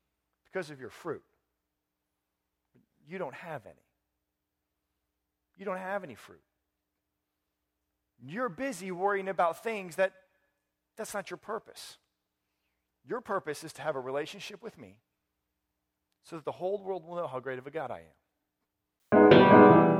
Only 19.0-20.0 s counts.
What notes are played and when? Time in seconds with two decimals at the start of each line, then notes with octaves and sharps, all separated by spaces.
19.12 G#3 B3 D#4
19.31 B2 G3
19.51 G#3 B3 D#4
19.70 E3